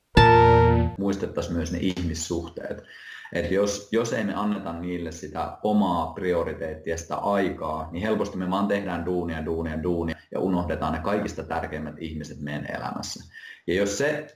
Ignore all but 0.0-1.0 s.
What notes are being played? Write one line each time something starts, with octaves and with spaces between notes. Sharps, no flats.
E2 A#2 A#4 A5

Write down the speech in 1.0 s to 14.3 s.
muistettaisiin myös ne ihmissuhteet. Että jos, jos ei me anneta niille sitä omaa prioriteettia, sitä aikaa, niin helposti me vaan tehdään duunia, duunia, duunia ja unohdetaan ne kaikista tärkeimmät ihmiset meidän elämässä. Ja jos se